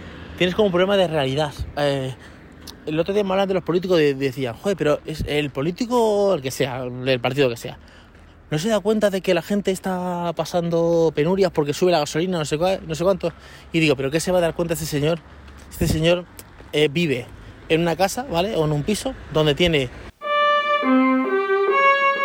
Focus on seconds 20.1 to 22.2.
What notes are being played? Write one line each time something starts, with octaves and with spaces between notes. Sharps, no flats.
D5
C4
G4
C#5